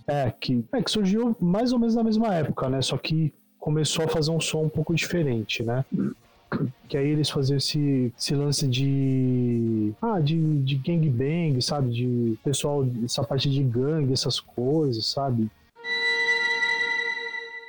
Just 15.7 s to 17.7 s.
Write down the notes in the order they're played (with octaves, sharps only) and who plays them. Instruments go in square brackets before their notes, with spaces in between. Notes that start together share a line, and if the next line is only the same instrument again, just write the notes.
[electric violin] A#4 B6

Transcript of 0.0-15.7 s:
é, que, é, que surgiu mais ou menos na mesma época, né? Só que começou a fazer um som um pouco diferente, né? Que aí eles faziam esse, esse lance de. Ah, de, de gangbang, sabe? De pessoal, essa parte de gangue, essas coisas, sabe?